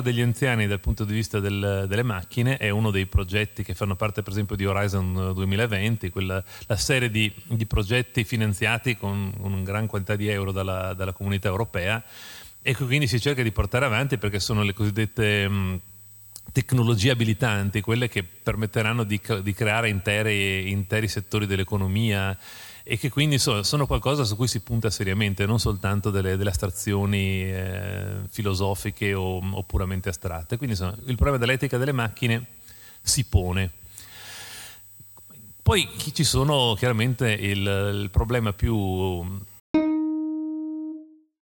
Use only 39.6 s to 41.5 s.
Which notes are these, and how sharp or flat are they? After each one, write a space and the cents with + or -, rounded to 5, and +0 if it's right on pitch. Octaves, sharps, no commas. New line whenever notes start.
D#4 +5